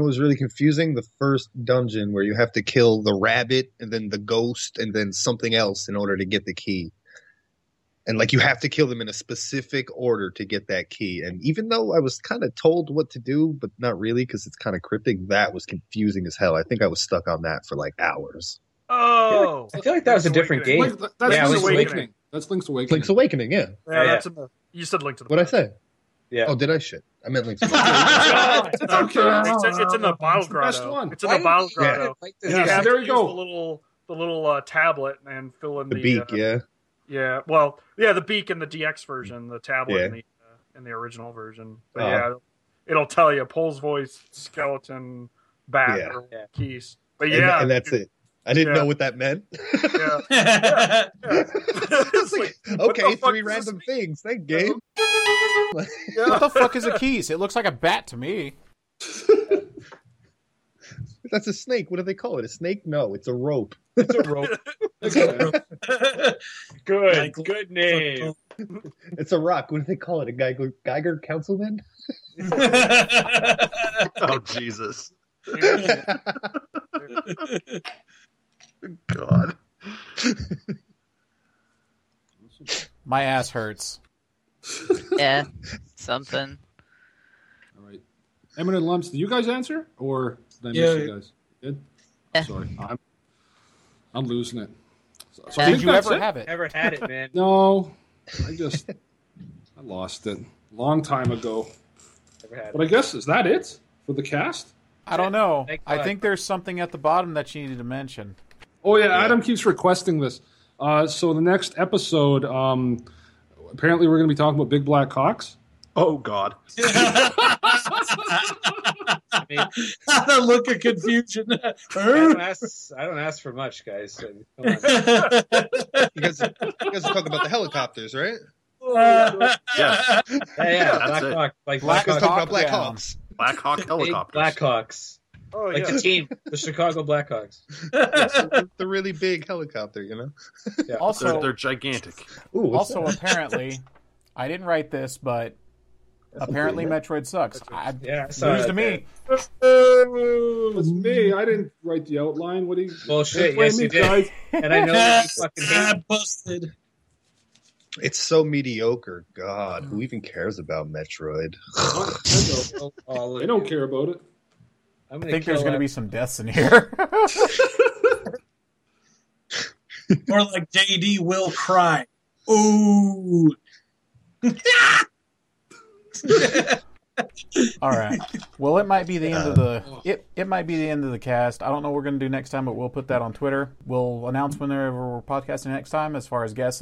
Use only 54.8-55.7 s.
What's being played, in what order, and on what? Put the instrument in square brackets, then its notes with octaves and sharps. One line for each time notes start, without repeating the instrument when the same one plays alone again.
[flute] A4 [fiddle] G#5
[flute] A4
[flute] G#4 [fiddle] B5
[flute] A4
G#4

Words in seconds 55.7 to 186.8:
What the fuck is a Keese? It looks like a bat to me. That's a snake. What do they call it? A snake? No, it's a rope. It's a rope. good, Michael. good name. It's a rock. What do they call it? A Geiger, Geiger councilman? Oh Jesus! God. My ass hurts. Yeah, something. All right. Eminent Lumps, do you guys answer? Or did I Yeah. miss you guys? Did? Yeah. Sorry. I'm, I'm losing it. So, so Did you ever it. have it? Never had it, man. No. I just I lost it. A long time ago. Never had But I guess is that it for the cast? I don't know. Thank I think there's something at the bottom that you needed to mention. Oh yeah, Adam keeps requesting this. Uh, so the next episode, um, apparently we're going to be talking about big black cocks. Oh God. I mean, the look of confusion. I don't ask. I don't ask for much, guys. So, come on. You guys, you guys are talking about the helicopters, right? Yeah. Yeah, yeah, That's Black it. Hawk, like Black You Black talking Hawk, about Black down. Hawks. Black Hawk big helicopters. Blackhawks, Oh like yeah. the team, the Chicago Blackhawks. the, the really big helicopter, you know? Yeah. They're, Also, they're gigantic. Ooh, also that? apparently, I didn't write this, but apparently Metroid sucks. I, Yeah, I news to me. It's me. I didn't write the outline. What do you? Bullshit, Blame yes, me, you did. guys. And I know that you fucking hate. Ah, busted. It's so mediocre. God, who even cares about Metroid? They don't care about it. I'm I think there's going to be some deaths in here. Or like JD will cry. Ooh. All right. Well, it might be the end of the it. It might be the end of the cast. I don't know what we're going to do next time, but we'll put that on Twitter. We'll announce whenever we're podcasting next time, as far as guests